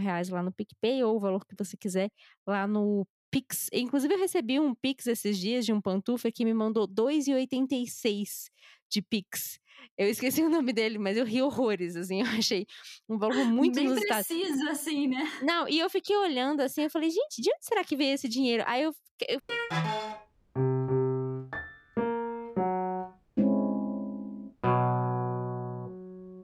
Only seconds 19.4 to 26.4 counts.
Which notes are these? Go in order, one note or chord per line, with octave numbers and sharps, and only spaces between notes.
A#4
D#3
G#3
C3
C3
A6
A#3
F#3
G#3 C4 C#4 E4
B2 F#3